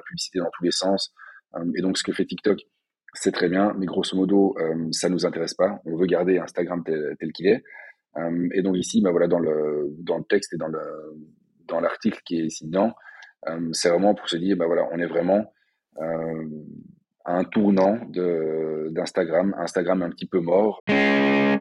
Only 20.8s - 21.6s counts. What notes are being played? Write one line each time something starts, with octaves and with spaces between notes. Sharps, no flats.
G#3 C#4